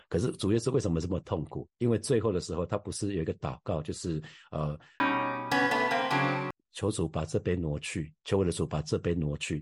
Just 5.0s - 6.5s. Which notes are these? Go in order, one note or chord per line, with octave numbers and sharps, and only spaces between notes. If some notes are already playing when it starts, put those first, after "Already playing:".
Already playing: B2 G3 C#4 D#4
B3 C#4
A3 B3
A#3 C4
C#3 F#3 C4 D4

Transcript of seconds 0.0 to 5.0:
可是主耶稣为什么这么痛苦？因为最后的时候，他不是有一个祷告，就是呃。